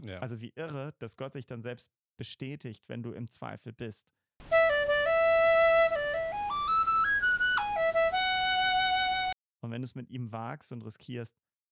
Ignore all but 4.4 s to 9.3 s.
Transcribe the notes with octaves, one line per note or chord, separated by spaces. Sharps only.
E5
D5
D5
E5
E5
D5
E5
G#5
D6
E6
E6
G#6
F#6
F#6
G#5
E5
E5
F#5